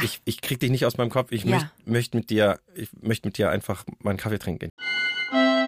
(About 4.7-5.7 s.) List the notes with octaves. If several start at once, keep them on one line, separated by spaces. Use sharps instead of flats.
F#6 C7
C4 E5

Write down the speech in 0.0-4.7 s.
ich, ich krieg dich nicht aus meinem Kopf. Ich Ja. möchte möcht mit dir, ich möchte mit dir einfach mal einen Kaffee trinken.